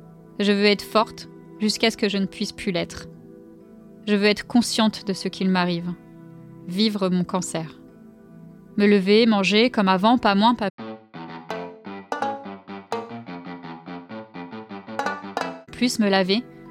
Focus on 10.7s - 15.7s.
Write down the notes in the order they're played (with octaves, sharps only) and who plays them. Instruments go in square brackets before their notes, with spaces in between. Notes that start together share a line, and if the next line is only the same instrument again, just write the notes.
[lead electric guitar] A2
E2
E2
[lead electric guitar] F2 [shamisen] A3
[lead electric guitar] G2
[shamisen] D4
[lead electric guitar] A2 [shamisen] C#4
[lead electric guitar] G2
G2
[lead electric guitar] A2 [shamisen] A#3
[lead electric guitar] A#2
F2
F2
E2
F2
A2
F2
A2
G2
A2
[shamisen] C#4
[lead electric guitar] G2 [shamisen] D4
[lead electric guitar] G2
[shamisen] F4
[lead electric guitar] F2 [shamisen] E4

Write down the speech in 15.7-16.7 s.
plus, me laver,